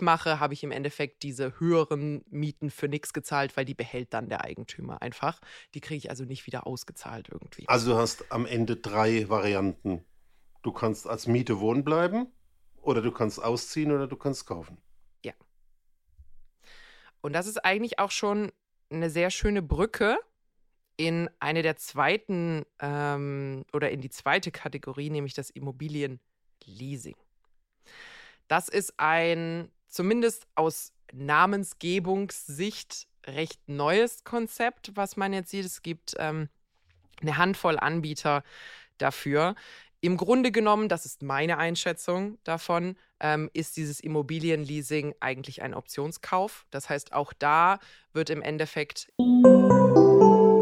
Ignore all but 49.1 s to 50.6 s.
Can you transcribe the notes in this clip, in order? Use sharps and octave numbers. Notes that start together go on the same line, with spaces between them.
B3
G3 C5
C3 B4
E4 G4
G3 A4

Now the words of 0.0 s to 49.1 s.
mache, habe ich im Endeffekt diese höheren Mieten für nichts gezahlt, weil die behält dann der Eigentümer einfach. Die kriege ich also nicht wieder ausgezahlt irgendwie. Also du hast am Ende drei Varianten. Du kannst als Miete wohnen bleiben oder du kannst ausziehen oder du kannst kaufen. Ja. Und das ist eigentlich auch schon eine sehr schöne Brücke in eine der zweiten ähm, oder in die zweite Kategorie, nämlich das Immobilienleasing. Das ist ein zumindest aus Namensgebungssicht recht neues Konzept, was man jetzt sieht. Es gibt ähm, eine Handvoll Anbieter dafür. Im Grunde genommen, das ist meine Einschätzung davon, ähm, ist dieses Immobilienleasing eigentlich ein Optionskauf. Das heißt, auch da wird im Endeffekt,